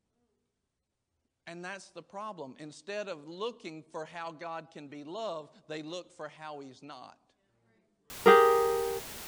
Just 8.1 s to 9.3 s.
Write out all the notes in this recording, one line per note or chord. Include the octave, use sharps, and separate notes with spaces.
G4 G#4 A#4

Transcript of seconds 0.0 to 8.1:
And that's the problem. Instead of looking for how God can be loved, they look for how He's not.